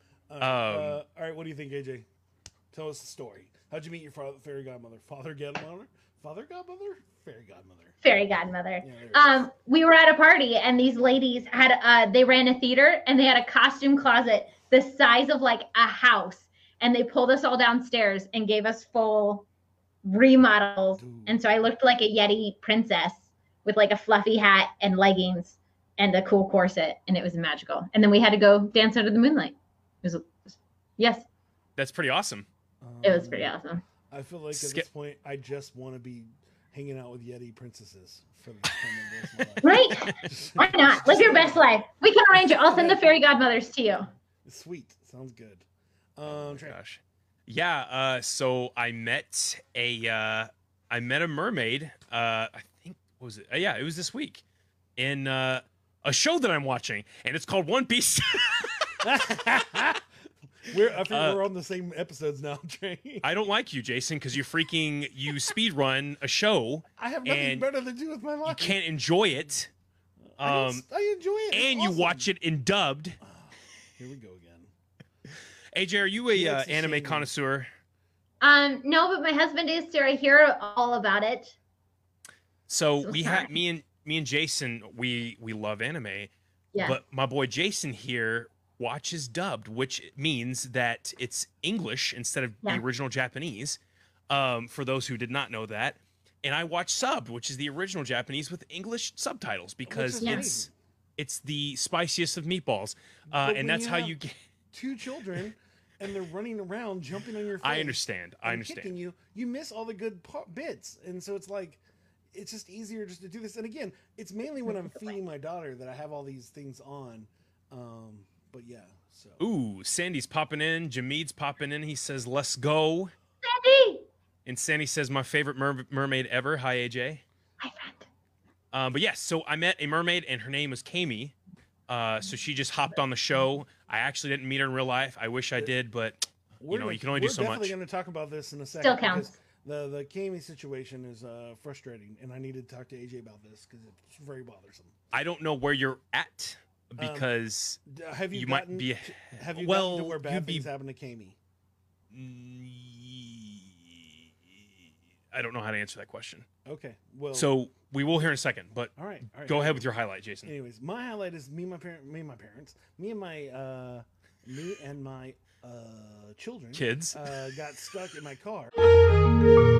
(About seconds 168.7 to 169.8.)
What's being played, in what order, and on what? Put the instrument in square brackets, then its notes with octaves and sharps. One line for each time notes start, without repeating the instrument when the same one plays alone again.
[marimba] F2 [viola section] A#4
[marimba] F2
[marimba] D#3 [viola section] G#4
[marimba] A#3
[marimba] G#4 [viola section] A#4
[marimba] A#2